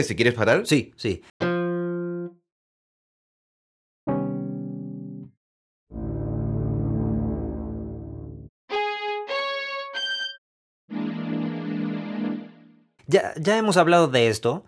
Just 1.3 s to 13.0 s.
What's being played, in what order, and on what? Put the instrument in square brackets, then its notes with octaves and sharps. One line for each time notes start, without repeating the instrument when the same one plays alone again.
[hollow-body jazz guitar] F3
[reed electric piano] C3 D#3 G3 B3 C#4 G4
[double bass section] A1 D2
[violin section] G#4
C#5
G6
[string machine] E3 G#3 A#3 D4